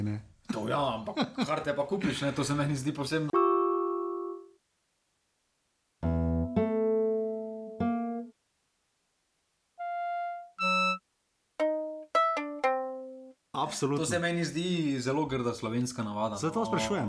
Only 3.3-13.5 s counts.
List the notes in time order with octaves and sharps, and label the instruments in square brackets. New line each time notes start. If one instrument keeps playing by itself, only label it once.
[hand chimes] F4 G4 C#6 D6 E6
[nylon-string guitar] E2
A3
A#3
[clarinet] F5
[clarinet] F#3 [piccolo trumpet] E6
[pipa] D#4
E5
D4
C4